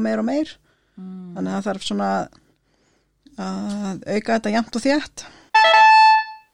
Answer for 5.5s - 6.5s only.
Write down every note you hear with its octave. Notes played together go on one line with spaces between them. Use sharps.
A5
E5
A5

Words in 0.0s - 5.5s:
og meir og meir. mm. Þannig að það þarf svona að auka þetta jæmt og þétt